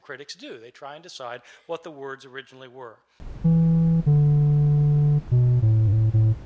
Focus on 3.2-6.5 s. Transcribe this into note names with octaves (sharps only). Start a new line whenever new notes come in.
E3
D3
B2
A2
G2
A2
A2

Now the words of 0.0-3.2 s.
critics do. They try and decide what the words originally were.